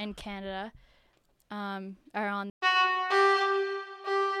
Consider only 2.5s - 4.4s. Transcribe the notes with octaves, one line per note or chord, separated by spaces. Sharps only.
F#4
G4
G4